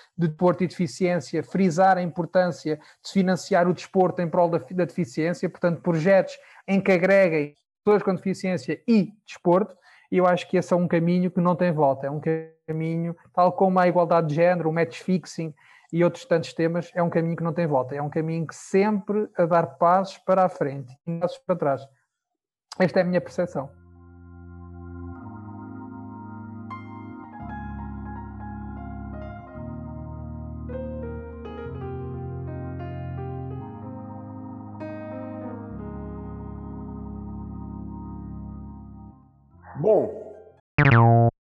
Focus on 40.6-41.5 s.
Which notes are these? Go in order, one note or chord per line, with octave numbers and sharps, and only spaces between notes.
D3
C#3
A#2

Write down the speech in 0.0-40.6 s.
de desporto e deficiência, frisar a importância de financiar o desporto em prol da, da deficiência, portanto, projetos em que agreguem pessoas com deficiência e desporto, e eu acho que esse é um caminho que não tem volta, é um caminho, tal como a igualdade de género, o match fixing e outros tantos temas, é um caminho que não tem volta, é um caminho que sempre a dar passos para a frente e passos para trás. Esta é a minha percepção. Bom,